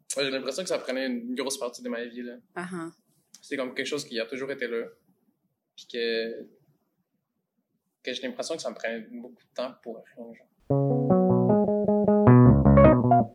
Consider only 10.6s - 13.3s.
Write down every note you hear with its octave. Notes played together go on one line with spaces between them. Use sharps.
C#3
B3
F#3
B2
G#3
G#3
G#3
G#3
B2
C#2
C#2
C#5
B2 D#4 D#5
B2
F5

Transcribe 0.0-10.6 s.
J'ai l'impression que ça prenait une grosse partie de ma vie, là. Ah. C'est comme quelque chose qui a toujours été là. Puis que, que j'ai l'impression que ça me prenait beaucoup de temps pour rien, genre.